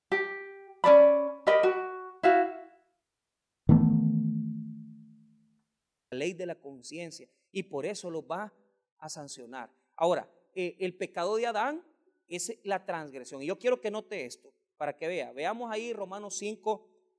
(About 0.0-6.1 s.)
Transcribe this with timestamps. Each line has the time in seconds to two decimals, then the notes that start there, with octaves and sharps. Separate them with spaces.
0.12 G4
0.84 C#4 D4 D5 B5
1.47 G4 A#4 D#5 B5
1.63 F#4
2.23 E4 F#4 F5
3.69 D#3 E3 A3 B3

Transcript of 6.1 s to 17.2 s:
ley de la conciencia. Y por eso los va a sancionar. Ahora, eh, el pecado de Adán es la transgresión. Y yo quiero que note esto para que vea. Veamos ahí Romanos 5,